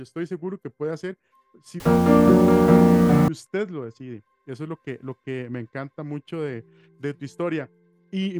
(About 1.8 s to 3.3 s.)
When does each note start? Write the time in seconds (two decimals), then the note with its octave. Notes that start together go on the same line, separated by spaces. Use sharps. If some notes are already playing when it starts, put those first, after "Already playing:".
1.85 F2 A#3
2.06 A#3 D4
2.27 F#3
2.48 A#3
2.68 F2 A#3
3.09 D3